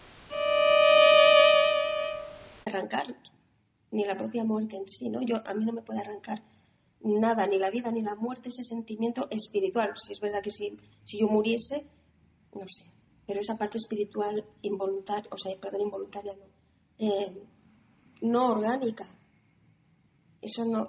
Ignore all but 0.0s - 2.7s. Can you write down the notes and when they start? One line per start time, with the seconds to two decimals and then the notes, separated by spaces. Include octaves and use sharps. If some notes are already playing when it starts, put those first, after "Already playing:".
0.36 D5 D#5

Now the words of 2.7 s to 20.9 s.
arrancar ni la propia muerte en sí, ¿no? Yo, a mí no me puede arrancar nada, ni la vida ni la muerte, ese sentimiento espiritual. Si es verdad que si, si yo muriese, no sé, pero esa parte espiritual involuntaria, o sea, perdón, involuntaria no, eh, no orgánica, eso no,